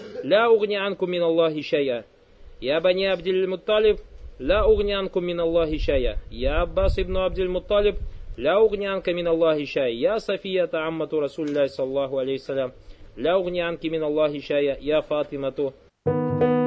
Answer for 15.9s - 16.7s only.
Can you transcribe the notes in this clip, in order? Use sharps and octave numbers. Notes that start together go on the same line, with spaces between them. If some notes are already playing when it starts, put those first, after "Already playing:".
D#3 B3
D#3
B3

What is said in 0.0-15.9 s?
Ля угни анку мин Аллахи шая. Я бани Абдиль Мутталиб, ля угни анкум мин Аллахи шая. Я Аббас ибн Абдиль Мутталиб, ля угни анка мин Аллахи шая, Я Софията аммату Расулляй, саллаху алейхи لا أغني عنك من الله شيئا يا فاطمة